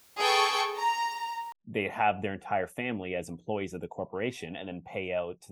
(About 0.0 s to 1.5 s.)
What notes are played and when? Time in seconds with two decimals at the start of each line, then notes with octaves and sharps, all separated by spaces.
0.18 G#4 A4 B4 G5 A5 C#6
0.77 A#5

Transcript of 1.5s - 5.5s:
they'd have their entire family as employees of the corporation and then pay out to